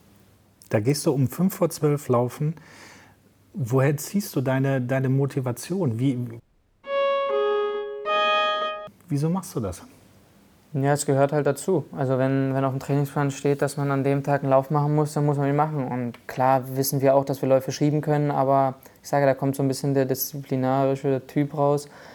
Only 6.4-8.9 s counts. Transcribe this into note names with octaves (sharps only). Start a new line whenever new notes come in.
C#5
G#4
D#5 G#5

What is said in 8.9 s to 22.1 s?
wieso machst du das? Ja, es gehört halt dazu. Also wenn, wenn auf dem Trainingsplan steht, dass man an dem Tag einen Lauf machen muss, dann muss man ihn machen. Und klar wissen wir auch, dass wir Läufe schieben können, aber ich sage, da kommt so ein bisschen der disziplinarische Typ raus.